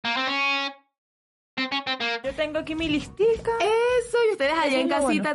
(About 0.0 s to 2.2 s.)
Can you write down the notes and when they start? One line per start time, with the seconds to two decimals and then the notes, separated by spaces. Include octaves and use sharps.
0.05 A#3
0.17 C4
0.27 C#4
1.58 C4
1.72 C#4
1.87 C4
2.00 A#3